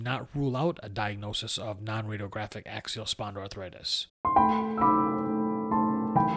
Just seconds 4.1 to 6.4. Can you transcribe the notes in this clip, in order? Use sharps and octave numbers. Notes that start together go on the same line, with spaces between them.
C6
A3 G5 B5
E6
A3 B5 D6
A3
A3 A5 C6
E3 G5 B5